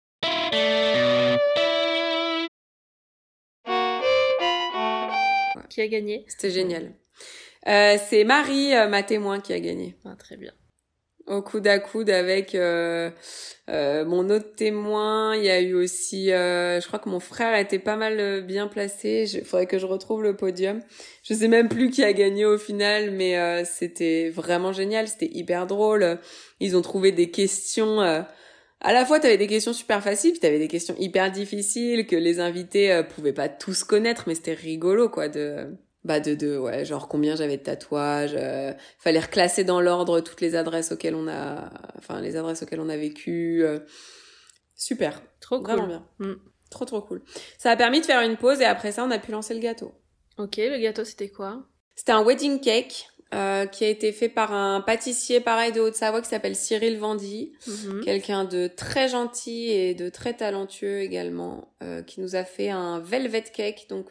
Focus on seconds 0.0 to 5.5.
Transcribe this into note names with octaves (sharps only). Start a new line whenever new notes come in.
E4 F4
A3 D5
B2
E4
A#3 F#4
C5 D5
F4 B5
A3 F#4
G5